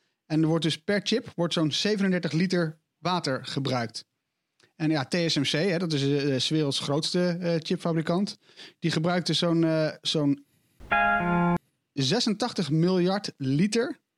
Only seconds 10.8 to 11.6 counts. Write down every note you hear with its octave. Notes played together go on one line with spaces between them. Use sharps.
G#3 F5 G#5
F3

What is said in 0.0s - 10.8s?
En er wordt dus per chip wordt zo'n 37 liter water gebruikt. En ja, TSMC, hè, dat is eh, de 's werelds grootste eh, chipfabrikant, die gebruikte zo'n eh, zo'n